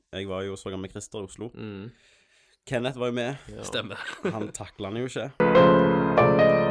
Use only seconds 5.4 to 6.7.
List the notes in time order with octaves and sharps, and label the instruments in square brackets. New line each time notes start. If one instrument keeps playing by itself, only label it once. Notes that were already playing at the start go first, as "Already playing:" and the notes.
Already playing: [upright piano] C#2 C#3 F3 A3 B4
C#2 C#3 F3 A3 C5
C#2 C#3 F3 A3 D5
D#5